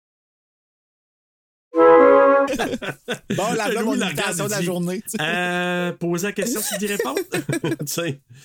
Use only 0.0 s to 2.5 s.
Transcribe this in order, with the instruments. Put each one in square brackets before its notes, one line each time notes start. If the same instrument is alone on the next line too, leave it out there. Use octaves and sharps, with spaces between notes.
[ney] E4 [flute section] G#4 B4 C6
[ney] C#4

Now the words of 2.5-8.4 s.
bon, la imitation regarde, de la journée. Euh, poser la question, tu dis répondre? tu sais.